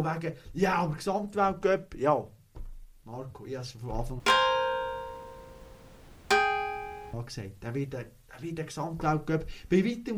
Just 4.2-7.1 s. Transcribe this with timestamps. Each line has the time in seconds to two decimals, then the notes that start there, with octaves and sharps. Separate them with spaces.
4.26 A#4 C5 G#5
6.30 G#4 G5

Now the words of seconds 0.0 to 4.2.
wegen, ja, aber Gesamtweltcup, ja, Marco, ich habe es von Anfang